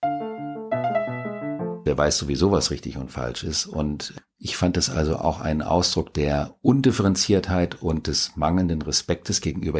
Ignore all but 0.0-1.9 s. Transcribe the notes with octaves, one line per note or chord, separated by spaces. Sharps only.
D3 F5
A3
D3
A3
B2 E5
F5
G#3
E5
B2
G#3
D3
F3 A3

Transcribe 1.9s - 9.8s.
Wer weiß sowieso, was richtig und falsch ist. Und ich fand das also auch einen Ausdruck der Undifferenziertheit und des mangelnden Respektes gegenüber